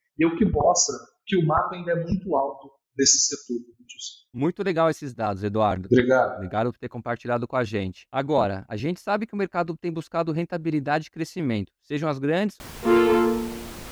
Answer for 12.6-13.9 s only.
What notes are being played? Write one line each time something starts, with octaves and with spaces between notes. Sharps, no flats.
A#3 F4 A4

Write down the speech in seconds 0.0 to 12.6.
e é o que mostra que o mato ainda é muito alto desse setor. Muito legal esses dados, Eduardo. Obrigado. Obrigado por ter compartilhado com a gente. Agora, a gente sabe que o mercado tem buscado rentabilidade e crescimento, sejam as grandes